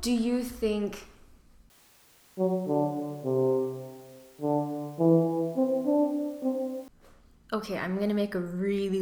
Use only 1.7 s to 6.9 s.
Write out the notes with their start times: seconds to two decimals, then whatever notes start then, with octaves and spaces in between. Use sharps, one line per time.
2.39 F#3
2.68 D3
3.25 C3
4.41 D3
4.99 E3
5.57 C4
5.86 D4
6.43 C4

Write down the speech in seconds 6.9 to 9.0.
Okay, I'm going to make a really